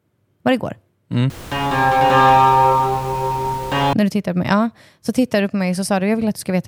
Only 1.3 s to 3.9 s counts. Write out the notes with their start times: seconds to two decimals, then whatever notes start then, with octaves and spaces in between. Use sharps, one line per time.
1.51 C#3
1.71 C3
1.92 C3
2.01 C#3
2.10 C3
3.72 C#3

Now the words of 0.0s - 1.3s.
Var det igår? Mm.